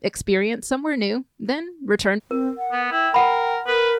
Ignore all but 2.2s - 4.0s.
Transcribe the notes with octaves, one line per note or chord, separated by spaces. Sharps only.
C4 A#4
F#5
B3
E4 G5
A#4 F#5 B5
A#4 B4